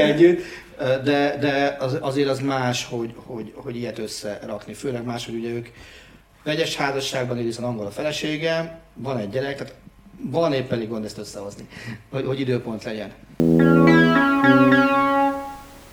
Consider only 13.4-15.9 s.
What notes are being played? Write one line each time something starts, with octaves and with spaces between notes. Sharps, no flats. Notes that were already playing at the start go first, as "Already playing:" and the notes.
Already playing: E2
C#4
E4
C#4
C3 C#4
C#4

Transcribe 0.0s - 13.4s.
együtt, de, de az, azért az más, hogy, hogy, hogy ilyet összerakni, főleg más, hogy ugye ők vegyes házasságban él, hiszen angol a felesége, van egy gyerek, tehát van épp elég gond ezt összehozni, hogy, hogy időpont legyen.